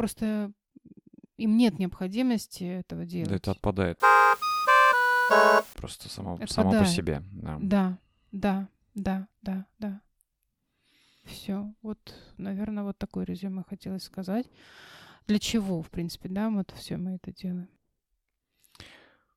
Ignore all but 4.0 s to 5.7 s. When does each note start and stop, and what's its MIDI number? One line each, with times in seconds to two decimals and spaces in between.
4.03 4.33 68
4.03 4.33 70
4.03 4.33 72
4.42 4.64 87
4.67 4.91 72
4.67 4.91 74
4.93 5.30 71
5.30 5.58 56
5.30 5.58 57
5.30 5.58 71
5.30 5.58 73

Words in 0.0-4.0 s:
просто им нет необходимости этого делать. Да, это отпадает